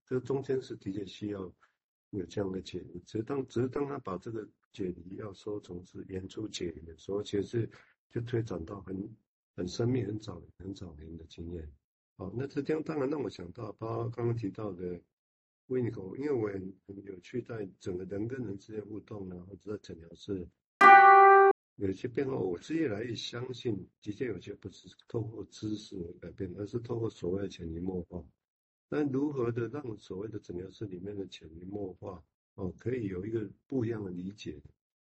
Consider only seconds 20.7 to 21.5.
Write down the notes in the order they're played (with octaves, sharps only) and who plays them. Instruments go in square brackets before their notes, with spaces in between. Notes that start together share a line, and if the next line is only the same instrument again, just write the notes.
[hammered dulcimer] F#4 G4